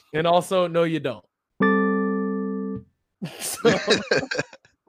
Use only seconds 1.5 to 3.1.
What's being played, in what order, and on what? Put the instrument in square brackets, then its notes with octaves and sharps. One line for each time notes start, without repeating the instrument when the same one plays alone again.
[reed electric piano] G3 C4 A4 D6 A6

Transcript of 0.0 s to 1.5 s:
And also, no, you don't.